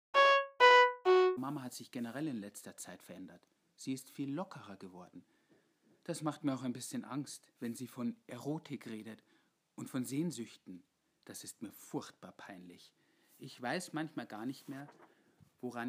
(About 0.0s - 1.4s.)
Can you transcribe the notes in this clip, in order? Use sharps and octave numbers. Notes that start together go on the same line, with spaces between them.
C#5
B4
F#4